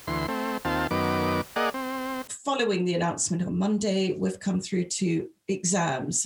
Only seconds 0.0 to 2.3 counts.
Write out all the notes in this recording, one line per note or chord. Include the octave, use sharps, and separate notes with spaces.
D2 E3 C6
A3 C4
D#2 C4 F4 A5
F#2 D#3 B3 D6
A#3 G#4 D5 D#5 F#5
C4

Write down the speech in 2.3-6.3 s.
following the announcement on Monday, we've come through to exams.